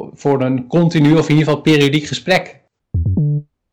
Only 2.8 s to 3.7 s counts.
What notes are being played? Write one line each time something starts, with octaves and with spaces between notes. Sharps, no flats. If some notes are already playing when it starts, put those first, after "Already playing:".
E2
F#2
D3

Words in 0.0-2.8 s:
voor een continu of in ieder geval periodiek gesprek